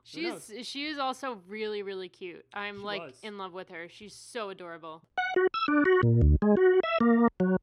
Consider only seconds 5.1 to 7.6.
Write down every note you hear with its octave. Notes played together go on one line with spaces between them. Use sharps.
F#5
F#4
E6
D4
F#4
A#2
D2
G#3
F#4
E5
A#3
F#3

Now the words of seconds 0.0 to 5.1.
She's she is also really really cute. I'm She like was. in love with her. She's so adorable.